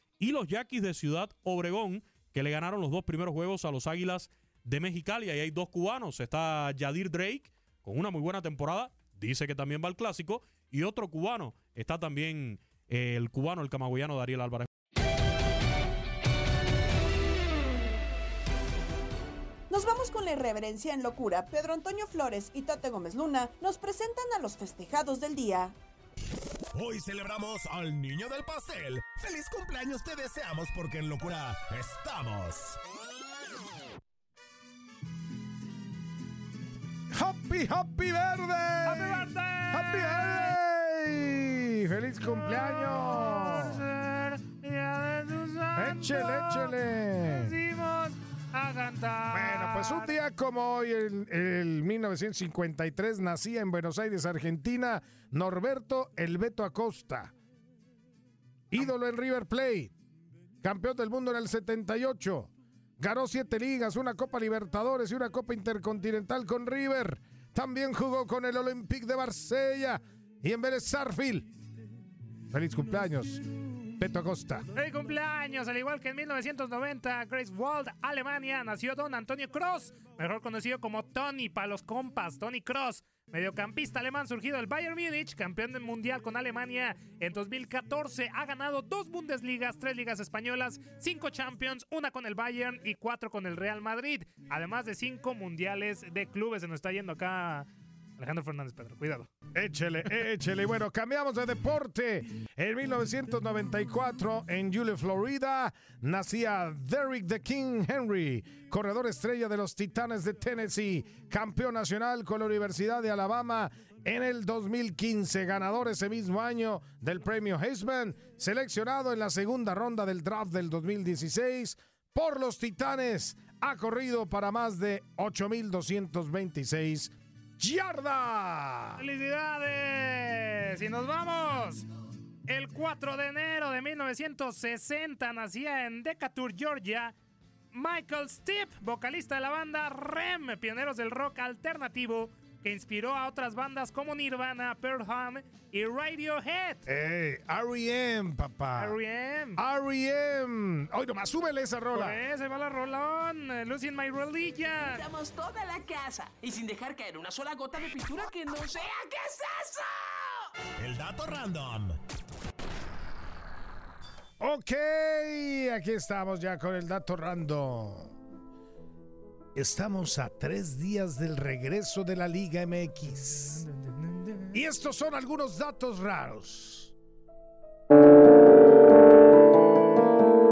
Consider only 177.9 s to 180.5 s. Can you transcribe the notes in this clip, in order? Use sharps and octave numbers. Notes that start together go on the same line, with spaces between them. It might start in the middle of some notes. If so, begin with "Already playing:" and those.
Already playing: D3 C#4
F3
A#3
G4
D4
A3
A4
E4
E3
E4
A#3
A3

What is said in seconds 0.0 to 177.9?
Y los Yaquis de Ciudad Obregón, que le ganaron los dos primeros juegos a los Águilas de Mexicali. Ahí hay dos cubanos. Está Yadir Drake, con una muy buena temporada dice que también va al clásico. Y otro cubano, está también eh, el cubano, el camagüeyano Dariel Álvarez. Nos vamos con la irreverencia en locura. Pedro Antonio Flores y Tate Gómez Luna nos presentan a los festejados del día. Hoy celebramos al niño del pastel. ¡Feliz cumpleaños te deseamos porque en locura estamos! Happy, happy verde. ¡Happy birthday! ¡Happy birthday! ¡Feliz cumpleaños! Échele, échele. A cantar. Bueno, pues un día como hoy, el, el 1953, nacía en Buenos Aires, Argentina, Norberto El Beto Acosta. Ídolo en River Plate. Campeón del mundo en el 78. Ganó siete ligas, una Copa Libertadores y una Copa Intercontinental con River. También jugó con el Olympique de Marsella y en Vélez Sarfield. Feliz cumpleaños, Beto Acosta. ¡Feliz cumpleaños! Al igual que en 1990, Greifswald, Alemania, nació Don Antonio Cross, mejor conocido como Tony para los compas, Tony Cross. Mediocampista alemán surgido del Bayern Múnich, campeón del mundial con Alemania en 2014, ha ganado dos Bundesligas, tres ligas españolas, cinco Champions, una con el Bayern y cuatro con el Real Madrid, además de cinco mundiales de clubes. Se nos está yendo acá Alejandro Fernández Pedro, cuidado. Échele, échele. Bueno, cambiamos de deporte. En 1994, en Yulee, Florida, nacía Derrick the King Henry, corredor estrella de los Titanes de Tennessee, campeón nacional con la Universidad de Alabama en el 2015, ganador ese mismo año del premio Heisman, seleccionado en la segunda ronda del draft del 2016 por los Titanes. Ha corrido para más de 8,226 yardas. ¡Felicidades! Y nos vamos. El 4 de enero de 1960 nacía en Decatur, Georgia, Michael Stipe, vocalista de la banda REM, pioneros del rock alternativo, que inspiró a otras bandas como Nirvana, Pearl Jam y Radiohead. ¡Ey! R.E.M., papá. R.E.M. R.E.M. Oye, nomás súbele esa rola. Pues, ahí va la rolón. Losing My Religion. Limpiamos toda la casa y sin dejar caer una sola gota de pintura que no sea. ¿Qué es eso? El dato random. Ok, aquí estamos ya con el dato random. Estamos a tres días del regreso de la Liga MX. Y estos son algunos datos raros.